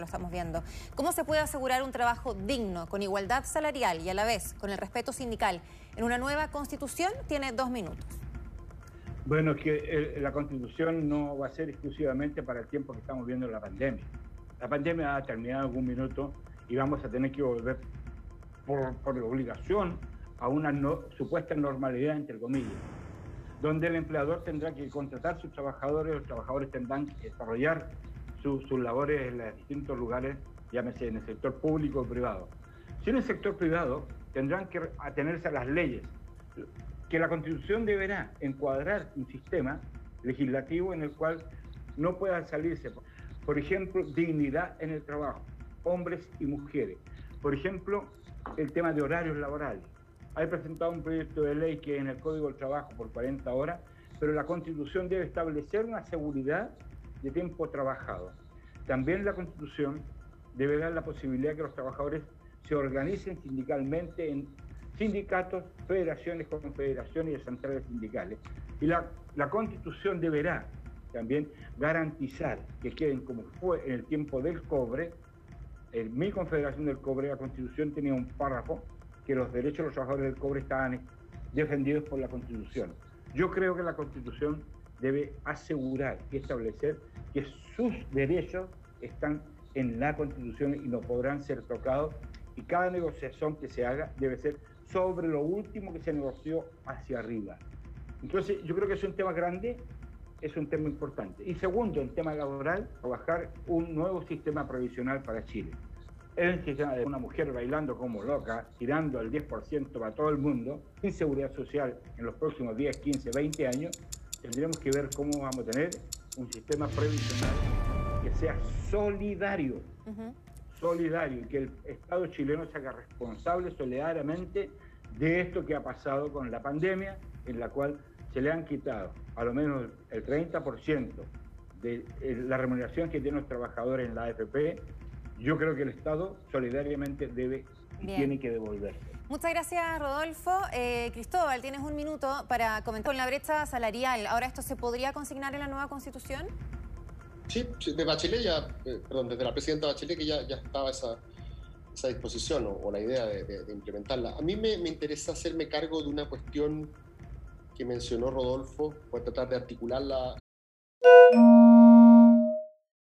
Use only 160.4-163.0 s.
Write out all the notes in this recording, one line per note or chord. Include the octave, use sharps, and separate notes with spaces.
B4 F5
A#3 D#5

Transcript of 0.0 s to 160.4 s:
lo estamos viendo. ¿Cómo se puede asegurar un trabajo digno, con igualdad salarial y a la vez con el respeto sindical en una nueva constitución? Tiene dos minutos. Bueno, es que la constitución no va a ser exclusivamente para el tiempo que estamos viendo la pandemia. La pandemia ha terminado en algún minuto y vamos a tener que volver por, por obligación a una supuesta normalidad, entre comillas, donde el empleador tendrá que contratar sus trabajadores, los trabajadores tendrán que desarrollar sus labores en los distintos lugares, llámese en el sector público o privado. Si en el sector privado tendrán que atenerse a las leyes, que la Constitución deberá encuadrar un sistema legislativo en el cual no puedan salirse, por ejemplo, dignidad en el trabajo, hombres y mujeres. Por ejemplo, el tema de horarios laborales. Hay presentado un proyecto de ley que en el Código del Trabajo por 40 horas, pero la Constitución debe establecer una seguridad de tiempo trabajado. También la Constitución debe dar la posibilidad que los trabajadores se organicen sindicalmente en sindicatos, federaciones, confederaciones y centrales sindicales. Y la, la Constitución deberá también garantizar que queden como fue en el tiempo del cobre. En mi confederación del cobre, la constitución tenía un párrafo que los derechos de los trabajadores del cobre estaban defendidos por la constitución. Yo creo que la constitución debe asegurar y establecer que sus derechos están en la constitución y no podrán ser tocados y cada negociación que se haga debe ser sobre lo último que se negoció hacia arriba. Entonces, yo creo que es un tema grande, es un tema importante. Y segundo, el tema laboral, trabajar un nuevo sistema provisional para Chile. El sistema de una mujer bailando como loca, tirando el 10% para todo el mundo, sin seguridad social en los próximos 10, 15, 20 años, tendremos que ver cómo vamos a tener un sistema previsional que sea solidario, solidario, y que el Estado chileno se haga responsable solidariamente de esto que ha pasado con la pandemia, en la cual se le han quitado a lo menos el 30% de eh, la remuneración que tienen los trabajadores en la AFP, yo creo que el Estado solidariamente debe y tiene que devolverse. Muchas gracias, Rodolfo. Eh, Cristóbal, tienes un minuto para comentar con la brecha salarial. ¿Ahora esto se podría consignar en la nueva Constitución? Sí, de Bachelet ya, eh, perdón, desde la presidenta Bachelet que ya, ya estaba esa, esa disposición o, la idea de, implementarla. A mí me, me interesa hacerme cargo de una cuestión que mencionó Rodolfo, por tratar de articularla